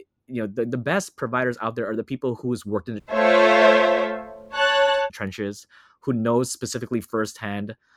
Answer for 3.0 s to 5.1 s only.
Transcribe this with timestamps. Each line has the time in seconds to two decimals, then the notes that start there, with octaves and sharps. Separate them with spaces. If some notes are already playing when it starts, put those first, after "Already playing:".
3.12 A3 F4 C5 C#5 E5
4.52 C#5 A5 F#6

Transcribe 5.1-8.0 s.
trenches who knows specifically firsthand